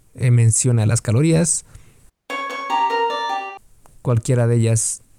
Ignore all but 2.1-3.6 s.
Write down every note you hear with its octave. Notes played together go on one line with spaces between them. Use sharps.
C#5 C#6
C#5 C#6
G4 A#5
A#4 A#5
D5
G4